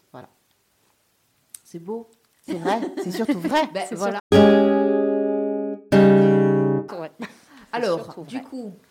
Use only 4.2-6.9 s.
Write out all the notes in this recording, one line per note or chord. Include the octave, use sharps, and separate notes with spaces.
G#3 C#4 G4 G#4
C#3 G3 D#4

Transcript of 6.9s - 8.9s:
surtout. Alors, surtout du coup,